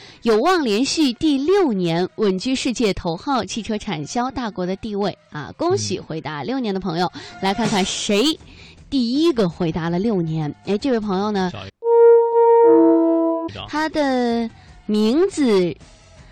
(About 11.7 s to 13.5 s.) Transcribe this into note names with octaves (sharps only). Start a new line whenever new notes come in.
A#4
A#4
E4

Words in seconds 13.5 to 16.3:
他的名字